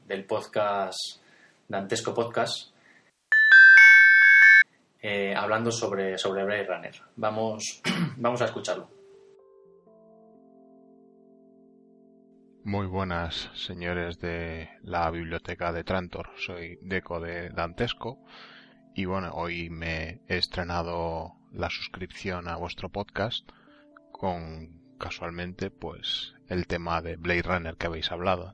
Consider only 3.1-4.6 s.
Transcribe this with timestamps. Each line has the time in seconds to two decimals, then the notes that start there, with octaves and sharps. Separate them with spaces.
3.32 A6
3.52 G6
3.77 C#7
4.22 G#6
4.42 A6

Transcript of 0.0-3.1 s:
del podcast, Dantesco Podcast,